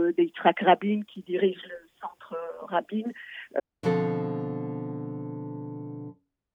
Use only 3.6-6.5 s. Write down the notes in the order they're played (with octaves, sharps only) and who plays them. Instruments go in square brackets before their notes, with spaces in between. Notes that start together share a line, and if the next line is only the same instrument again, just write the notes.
[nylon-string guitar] B2 D3 F3 C4 A4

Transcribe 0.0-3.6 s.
d'Yitzhak Rabin, qui dirige le centre Rabin,